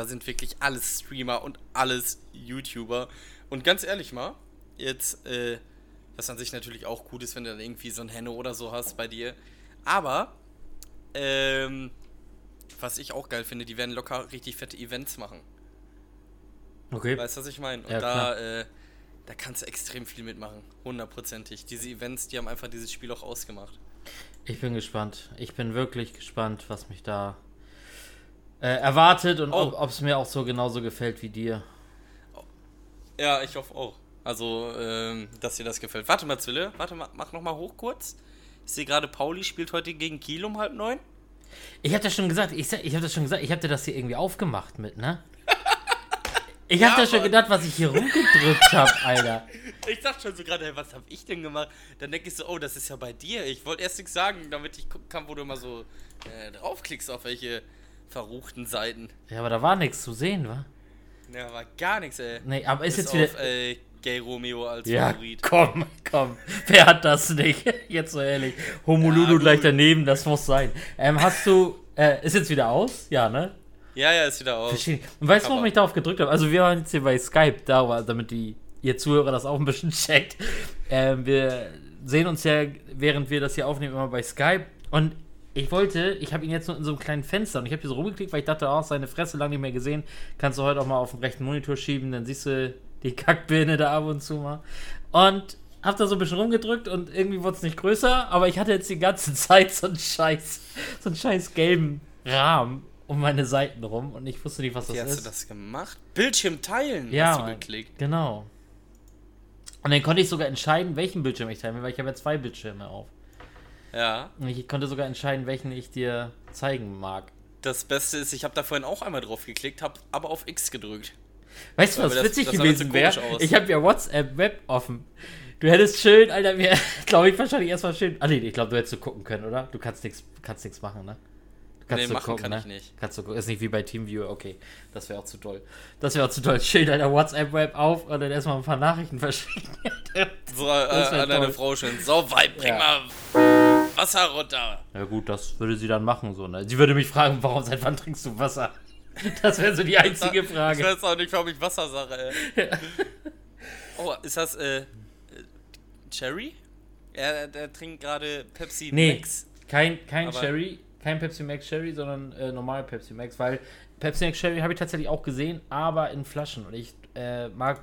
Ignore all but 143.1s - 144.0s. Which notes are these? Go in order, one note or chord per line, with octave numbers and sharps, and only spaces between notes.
B2 D#4